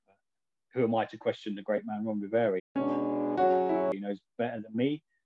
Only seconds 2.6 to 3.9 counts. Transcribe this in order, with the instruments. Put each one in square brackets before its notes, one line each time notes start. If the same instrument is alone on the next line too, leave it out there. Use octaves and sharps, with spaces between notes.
[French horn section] B2 G#3 B3 D4 [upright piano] C#4
[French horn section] F#3 C#4 G#4 C#5 [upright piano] F#4
[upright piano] E4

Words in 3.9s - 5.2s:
He knows better than me.